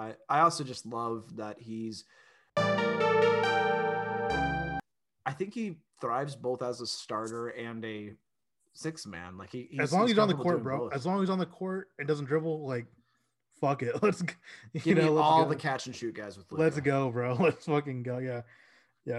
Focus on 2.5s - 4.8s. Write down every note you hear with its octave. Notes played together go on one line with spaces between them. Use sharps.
A2 E3 G3 D5
A#4
A4
A#4
G5
C#2 C#3 E3 G5